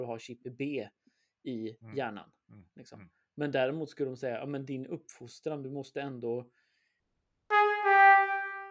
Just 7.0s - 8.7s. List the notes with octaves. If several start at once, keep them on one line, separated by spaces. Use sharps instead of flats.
G#4
G4